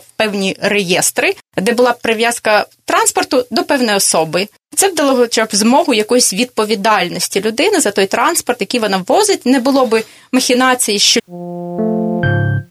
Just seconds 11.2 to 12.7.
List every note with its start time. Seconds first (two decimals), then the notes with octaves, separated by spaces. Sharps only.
11.30 F3
11.79 A3
12.23 G#2 C#3 G6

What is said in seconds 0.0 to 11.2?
в певні реєстри, де була прив'язка транспорту до певної особи. Це б дало хоча б змогу якоїсь відповідальності людини за той транспорт, який вона возить. Не було би махінації, що